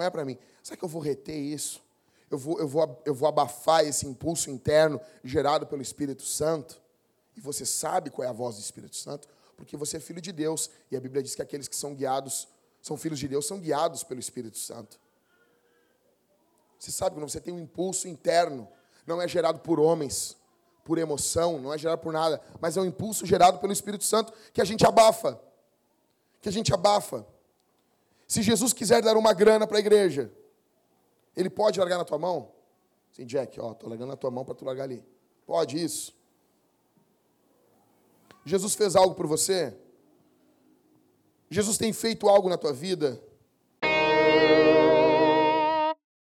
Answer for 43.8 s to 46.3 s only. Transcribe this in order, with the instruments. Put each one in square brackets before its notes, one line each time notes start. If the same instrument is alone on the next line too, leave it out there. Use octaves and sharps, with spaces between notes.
[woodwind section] C2 D#3 [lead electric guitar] D#4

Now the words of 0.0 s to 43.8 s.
é para mim. Será que eu vou reter isso? Eu vou, eu, vou, eu vou abafar esse impulso interno gerado pelo Espírito Santo? E você sabe qual é a voz do Espírito Santo? Porque você é filho de Deus. E a Bíblia diz que aqueles que são guiados, são filhos de Deus, são guiados pelo Espírito Santo. Você sabe quando você tem um impulso interno, não é gerado por homens, por emoção, não é gerado por nada, mas é um impulso gerado pelo Espírito Santo que a gente abafa. Que a gente abafa. Se Jesus quiser dar uma grana para a igreja, ele pode largar na tua mão? Sim, Jack, ó, tô largando na tua mão para tu largar ali. Pode isso? Jesus fez algo por você? Jesus tem feito algo na tua vida?